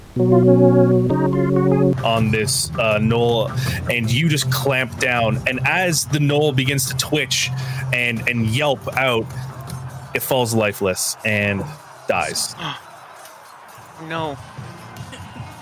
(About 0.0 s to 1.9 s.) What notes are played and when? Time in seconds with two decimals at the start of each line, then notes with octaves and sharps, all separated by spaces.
0.16 B2 F#3
0.32 F4
0.48 C#4
1.09 C#3 F#3 D#4
1.33 F4
1.56 F#4
1.72 G#4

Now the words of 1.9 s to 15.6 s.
on this uh, gnoll, and you just clamp down. And as the gnoll begins to twitch and and yelp out, it falls lifeless and dies. No.